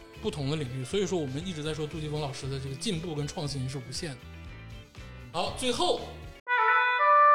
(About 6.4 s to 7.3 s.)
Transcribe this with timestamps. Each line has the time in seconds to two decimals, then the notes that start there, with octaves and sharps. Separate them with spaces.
6.48 B4
6.58 A4
6.69 B4
7.00 D5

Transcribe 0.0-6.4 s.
不同的领域。所以说，我们一直在说杜琪峰老师的这个进步跟创新是无限的。好，最后